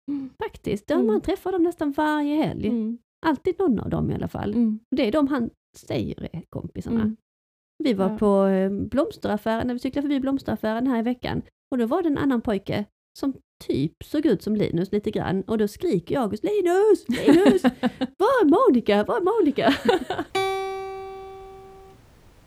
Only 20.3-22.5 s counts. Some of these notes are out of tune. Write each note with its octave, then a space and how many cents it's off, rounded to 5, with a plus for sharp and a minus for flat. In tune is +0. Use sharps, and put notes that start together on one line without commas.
G4 -30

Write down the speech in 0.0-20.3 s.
Faktiskt. De, Mm. Man träffar dem nästan varje helg. Mm. Alltid någon av dem i alla fall. Mm. Det är de han säger är kompisarna. Mm. Vi var Ja. på eh, blomsteraffären, när vi cyklade förbi blomsteraffären här i veckan. Och då var det en annan pojke som typ såg ut som Linus lite grann. Och då skriker jag Linus, Linus, var är Monica, var är Monica?